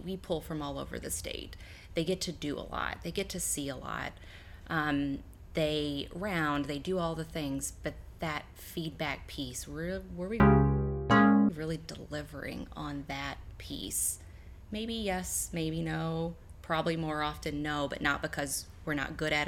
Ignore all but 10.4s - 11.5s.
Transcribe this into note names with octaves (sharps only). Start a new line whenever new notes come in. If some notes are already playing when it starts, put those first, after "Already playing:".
Already playing: C#2 C#3 G#3 C#4 G4
A#2 G#3 C#4